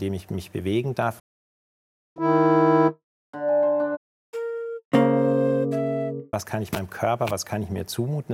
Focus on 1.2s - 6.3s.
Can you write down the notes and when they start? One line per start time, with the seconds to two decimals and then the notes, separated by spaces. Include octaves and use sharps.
2.19 D#3 E4
3.33 D3
3.48 G#5
3.63 C5
3.80 D4
4.33 A#4
4.93 C#3 A#3 C5
5.72 E5